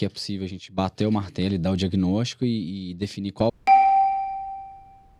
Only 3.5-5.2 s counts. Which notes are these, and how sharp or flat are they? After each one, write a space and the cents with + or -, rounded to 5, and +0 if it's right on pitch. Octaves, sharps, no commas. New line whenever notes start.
G5 -10